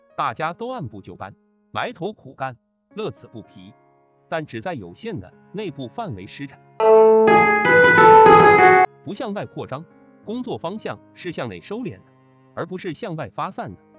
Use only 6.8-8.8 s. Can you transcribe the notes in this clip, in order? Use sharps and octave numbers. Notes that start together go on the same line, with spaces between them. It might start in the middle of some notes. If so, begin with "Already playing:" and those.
Already playing: A3
G#4
B4
B4
A4
G#4
G#4
F#4